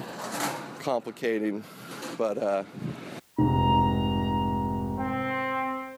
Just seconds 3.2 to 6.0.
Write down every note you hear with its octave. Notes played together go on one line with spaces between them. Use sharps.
F1 G#2 A#5
C4 G5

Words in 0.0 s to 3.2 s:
complicated, but uh